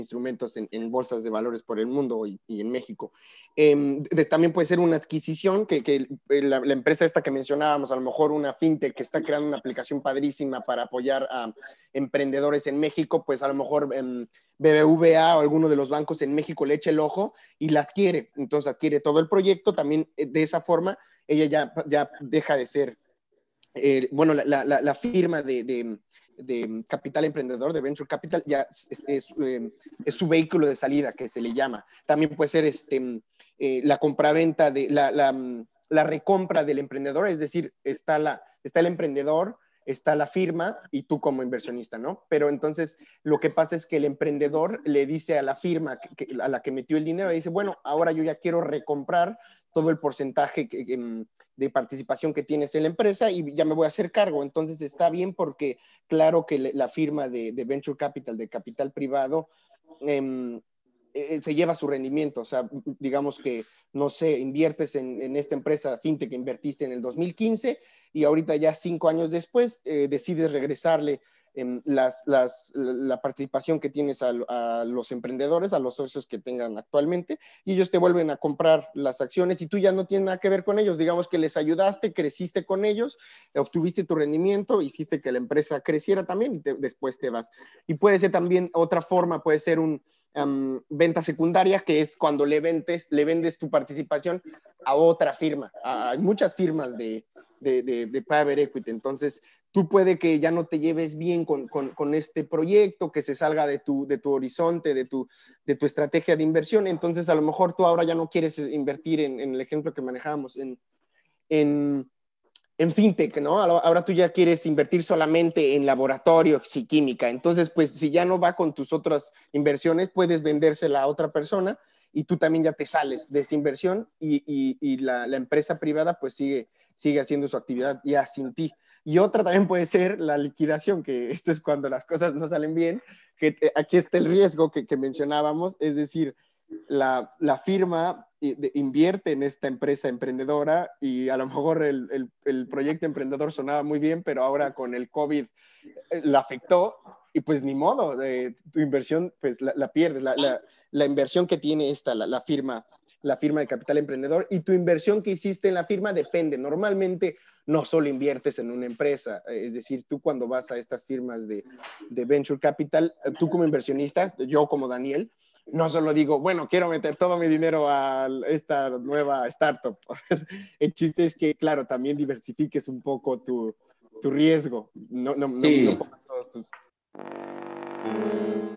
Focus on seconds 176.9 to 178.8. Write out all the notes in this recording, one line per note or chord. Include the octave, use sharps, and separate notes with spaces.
G1
A2 G#3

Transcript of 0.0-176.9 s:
instrumentos en, bolsas de valores por el mundo y, en México. De, también puede ser una adquisición que, la, empresa esta que mencionábamos, a lo mejor una fintech que está creando una aplicación padrísima para apoyar a emprendedores en México, pues a lo mejor eh, BBVA o alguno de los bancos en México le echa el ojo y la adquiere. Entonces adquiere todo el proyecto. También eh, de esa forma ella ya deja de ser eh, bueno, la, la, la, firma de, de, de, capital emprendedor, de venture capital, ya es, es, eh, es, su vehículo de salida, que se le llama. También puede ser este, eh, la compraventa, de, la, la, recompra del emprendedor, es decir, está, la, está el emprendedor, está la firma y tú como inversionista, ¿no? Pero entonces lo que pasa es que el emprendedor le dice a la firma que, que, a la que metió el dinero, dice, bueno, ahora yo ya quiero recomprar todo el porcentaje de participación que tienes en la empresa y ya me voy a hacer cargo. Entonces está bien porque claro que la firma de, Venture Capital, de capital privado, eh, se lleva su rendimiento. O sea, digamos que, no sé, inviertes en, en, esta empresa fintech que invertiste en el 2015 y ahorita ya cinco años después eh, decides regresarle las, las, la participación que tienes a, los emprendedores, a los socios que tengan actualmente, y ellos te vuelven a comprar las acciones y tú ya no tienes nada que ver con ellos. Digamos que les ayudaste, creciste con ellos, obtuviste tu rendimiento, hiciste que la empresa creciera también y después te vas. Y puede ser también otra forma, puede ser un um, venta secundaria, que es cuando le vendes, le vendes tu participación a otra firma. Hay muchas firmas de, de, de, de private equity. Entonces, tú puede que ya no te lleves bien con, con, este proyecto, que se salga de tu, de tu horizonte, de tu, de tu estrategia de inversión. Entonces, a lo mejor tú ahora ya no quieres invertir en, en el ejemplo que manejábamos, en, en, en, fintech, ¿no? Ahora tú ya quieres invertir solamente en laboratorios y química. Entonces, pues si ya no va con tus otras inversiones, puedes vendérsela a otra persona y tú también ya te sales de esa inversión y, y, y la, la, empresa privada pues sigue, sigue haciendo su actividad ya sin ti. Y otra también puede ser la liquidación, que esto es cuando las cosas no salen bien, que aquí está el riesgo que, que mencionábamos, es decir, la, la firma invierte en esta empresa emprendedora y a lo mejor el, el, el, proyecto emprendedor sonaba muy bien, pero ahora con el COVID eh, la afectó y pues ni modo, eh, tu inversión pues la, la pierdes, la, la, la, inversión que tiene esta, la, firma, la firma de capital emprendedor y tu inversión que hiciste en la firma depende. Normalmente no solo inviertes en una empresa, es decir, tú cuando vas a estas firmas de, de venture capital, tú como inversionista, yo como Daniel, no solo digo, bueno, quiero meter todo mi dinero a esta nueva startup. El chiste es que, claro, también diversifiques un poco tu, tu riesgo. No, no, sí. no, no pongas todos tus,